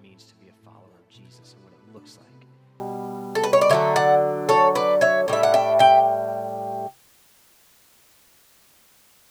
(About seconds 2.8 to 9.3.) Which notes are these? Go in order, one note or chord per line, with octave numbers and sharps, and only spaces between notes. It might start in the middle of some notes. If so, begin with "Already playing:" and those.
Already playing: B2 G3
A4
B4
C#5
D5
D3 F#3 A3 C#5 E5
D5 F#5
A4 C#5
B4 D5
C#5 E5
A2 G3 E5
F#5
E5 G5
E5 G5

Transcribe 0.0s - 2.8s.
means to be a follower of Jesus and what it looks like